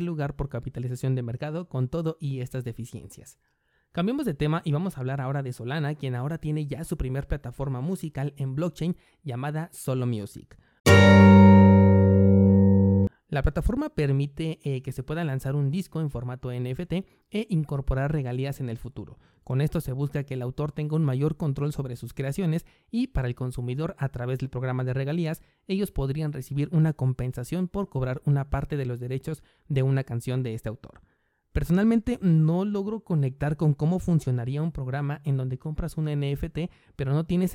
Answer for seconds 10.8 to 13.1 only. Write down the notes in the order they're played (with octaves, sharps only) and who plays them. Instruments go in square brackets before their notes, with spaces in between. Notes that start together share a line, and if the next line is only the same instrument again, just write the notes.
[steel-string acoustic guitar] G2 A#4 C#5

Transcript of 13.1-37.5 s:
La plataforma permite eh, que se pueda lanzar un disco en formato NFT e incorporar regalías en el futuro. Con esto se busca que el autor tenga un mayor control sobre sus creaciones y para el consumidor a través del programa de regalías ellos podrían recibir una compensación por cobrar una parte de los derechos de una canción de este autor. Personalmente no logro conectar con cómo funcionaría un programa en donde compras un NFT pero no tienes